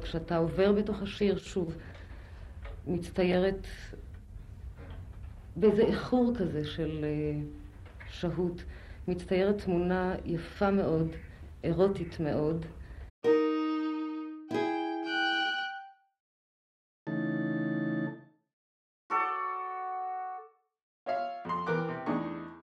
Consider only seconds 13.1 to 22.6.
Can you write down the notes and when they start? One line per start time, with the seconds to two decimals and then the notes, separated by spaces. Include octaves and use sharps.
13.24 D#4 A#4
14.51 E4 G#4 G5
15.04 G5 F#6
17.07 C#3 E3 A3 D#4 A5
19.10 F#4 A4 D5
21.06 F4 C#5 E5 F5
21.45 F2 C6
21.66 E2 E3 A#4 G5 D6 F#6
21.89 C3
22.06 E2 A3 D4 D#4 G#4 C#6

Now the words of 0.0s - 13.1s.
כשאתה עובר בתוך השיר שוב, מצטיירת באיזה איחור כזה של אה, שהות, מצטיירת תמונה יפה מאוד, אירוטית מאוד,